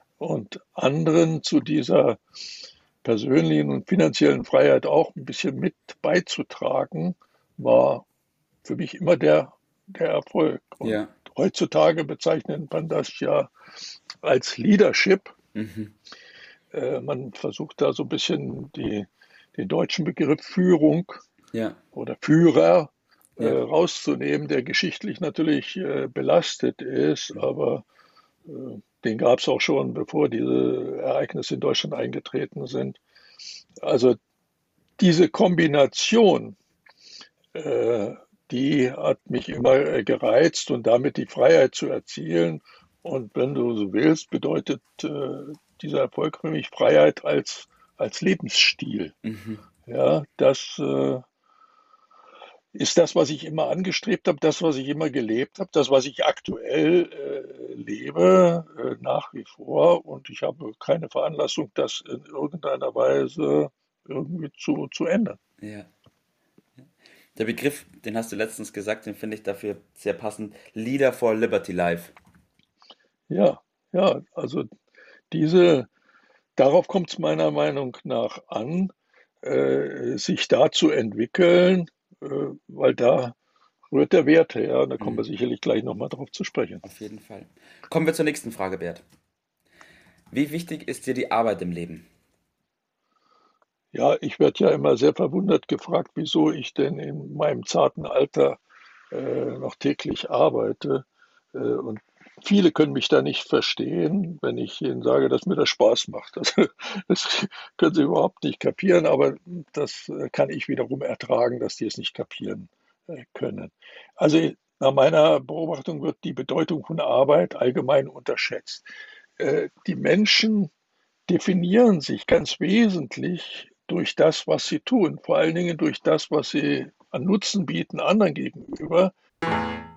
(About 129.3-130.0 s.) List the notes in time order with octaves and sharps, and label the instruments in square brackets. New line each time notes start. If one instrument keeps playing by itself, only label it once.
[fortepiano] E3
A2
E2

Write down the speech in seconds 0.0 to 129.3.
Und anderen zu dieser persönlichen und finanziellen Freiheit auch ein bisschen mit beizutragen, war für mich immer der, der Erfolg. Und Ja. heutzutage bezeichnet man das ja als Leadership. Mhm. Äh, man versucht da so ein bisschen die, den deutschen Begriff Führung Ja. oder Führer äh, Ja. rauszunehmen, der geschichtlich natürlich äh, belastet ist, aber äh, den gab es auch schon, bevor diese Ereignisse in Deutschland eingetreten sind. Also diese Kombination, äh, die hat mich immer äh, gereizt und damit die Freiheit zu erzielen. Und wenn du so willst, bedeutet äh, dieser Erfolg für mich Freiheit als, als Lebensstil. Mhm. Ja, das äh, ist das, was ich immer angestrebt habe, das, was ich immer gelebt habe, das, was ich aktuell äh, lebe, äh, nach wie vor. Und ich habe keine Veranlassung, das in irgendeiner Weise irgendwie zu, zu ändern. Ja. Der Begriff, den hast du letztens gesagt, den finde ich dafür sehr passend. Leader for Liberty Life. Ja, ja, also diese, darauf kommt es meiner Meinung nach an, äh, sich da zu entwickeln, äh, weil da rührt der Wert her. Und da kommen wir Mhm. sicherlich gleich nochmal drauf zu sprechen. Auf jeden Fall. Kommen wir zur nächsten Frage, Bert. Wie wichtig ist dir die Arbeit im Leben? Ja, ich werde ja immer sehr verwundert gefragt, wieso ich denn in meinem zarten Alter äh, noch täglich arbeite. Äh, und viele können mich da nicht verstehen, wenn ich ihnen sage, dass mir das Spaß macht. Also, das können sie überhaupt nicht kapieren, aber das äh, kann ich wiederum ertragen, dass die es nicht kapieren können. Also nach meiner Beobachtung wird die Bedeutung von Arbeit allgemein unterschätzt. Äh, die Menschen definieren sich ganz wesentlich durch das, was sie tun, vor allen Dingen durch das, was sie an Nutzen bieten anderen gegenüber.